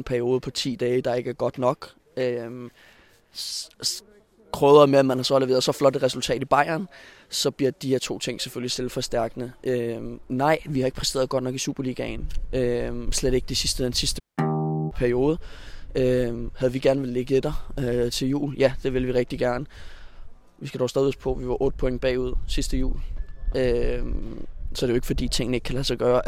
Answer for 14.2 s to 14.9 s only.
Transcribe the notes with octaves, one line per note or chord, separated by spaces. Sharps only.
D#2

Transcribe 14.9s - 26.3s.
periode. Øh, havde vi gerne vil ligge etter øh, til jul? Ja, det vil vi rigtig gerne. Vi skal dog stadig på, at vi var 8 point bagud sidste jul. Øh, så det er jo ikke fordi tingene ikke kan lade sig gøre.